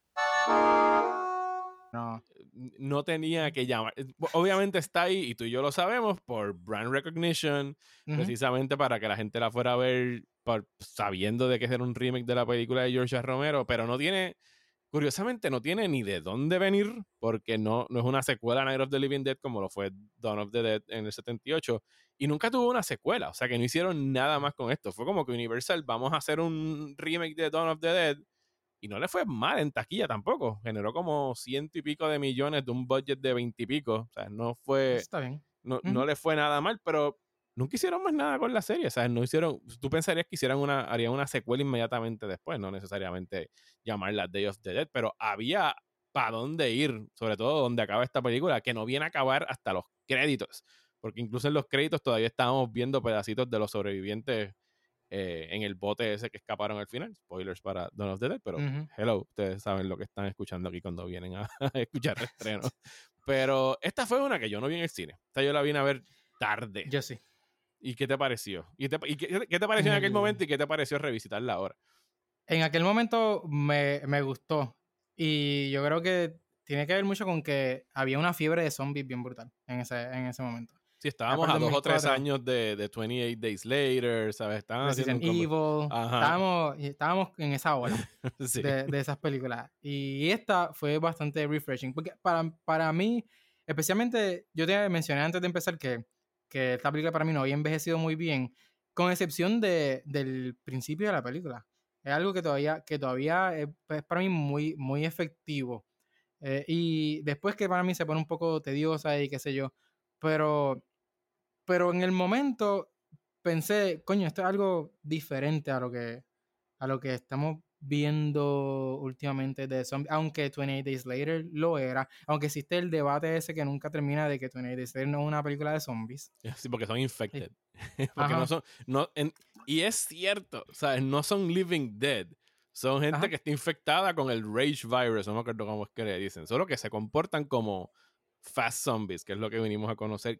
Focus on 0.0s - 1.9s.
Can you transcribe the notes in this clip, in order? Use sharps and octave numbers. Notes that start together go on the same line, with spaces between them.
D5 F#5 A5 C#6 E6
A#3 D#4 F4 G#4 A#4
F#4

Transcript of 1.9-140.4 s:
no. no tenía que llamar. Obviamente está ahí y tú y yo lo sabemos por brand recognition, precisamente para que la gente la fuera a ver por- sabiendo de que era un remake de la película de George Romero, pero no tiene, curiosamente no tiene ni de dónde venir, porque no, no es una secuela a Night of the Living Dead como lo fue Dawn of the Dead en el 78, y nunca tuvo una secuela, o sea que no hicieron nada más con esto. Fue como que Universal, vamos a hacer un remake de Dawn of the Dead, y no le fue mal en taquilla tampoco. Generó como ciento y pico de millones de un budget de veintipico. O sea, no fue. Está bien. No, no le fue nada mal, pero nunca hicieron más nada con la serie. O sea, no hicieron. Tú pensarías que hicieran una, harían una secuela inmediatamente después, no necesariamente llamarla Day of the Dead, pero había para dónde ir, sobre todo donde acaba esta película, que no viene a acabar hasta los créditos. Porque incluso en los créditos todavía estábamos viendo pedacitos de los sobrevivientes eh, en el bote ese que escaparon al final. Spoilers para Dawn of the Dead, pero hello, ustedes saben lo que están escuchando aquí cuando vienen a, escuchar el estreno. Pero esta fue una que yo no vi en el cine. Esta yo la vine a ver tarde. Yo sí. ¿Y qué te pareció? ¿Y, te- y qué, qué te pareció en aquel momento y qué te pareció revisitarla ahora? En aquel momento me, me gustó. Y yo creo que tiene que ver mucho con que había una fiebre de zombies bien brutal en ese, en ese momento. Si estábamos a dos o tres 2004. años de, de 28 Days Later, ¿sabes? Estaban haciendo un Evil. Estábamos, estábamos en esa ola Sí. de, de esas películas. Y esta fue bastante refreshing. Porque para, para mí, especialmente, yo te mencioné antes de empezar que, que esta película para mí no había envejecido muy bien, con excepción de, del principio de la película. Es algo que todavía, que todavía es, para mí muy, muy efectivo. Eh, y después que para mí se pone un poco tediosa y qué sé yo. Pero, pero en el momento pensé, coño, esto es algo diferente a lo que, a lo que estamos viendo últimamente de zombies, aunque 28 Days Later lo era, aunque existe el debate ese que nunca termina de que 28 Days Later no es una película de zombies. Sí, porque son infected. porque no son. No, en- y es cierto, ¿sabes? No son living dead. Son gente Ajá. que está infectada con el rage virus, no me acuerdo cómo es que le dicen. Solo que se comportan como fast zombies, que es lo que venimos a conocer.